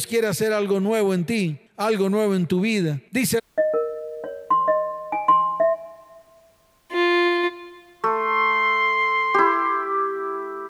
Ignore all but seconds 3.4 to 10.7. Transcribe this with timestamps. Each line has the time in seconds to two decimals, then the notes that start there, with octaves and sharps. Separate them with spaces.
3.58 D#5
3.74 A#4
4.24 C#5
4.50 C6
4.68 D#5
5.12 G#5
5.28 C6
5.60 E5
6.93 F4
8.04 A3 C6
9.34 E4 G4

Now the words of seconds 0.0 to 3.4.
quiere hacer algo nuevo en ti algo nuevo en tu vida. Dice